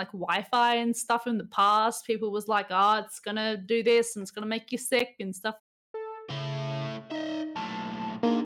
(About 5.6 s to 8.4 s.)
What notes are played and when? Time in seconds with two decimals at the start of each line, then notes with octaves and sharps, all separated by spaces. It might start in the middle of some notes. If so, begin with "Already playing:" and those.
5.94 A4
6.30 C#3 A3 E4
7.11 D#4 D#5 E5
7.56 B1 A2 A5
8.23 A#3 D4 D#4 G#4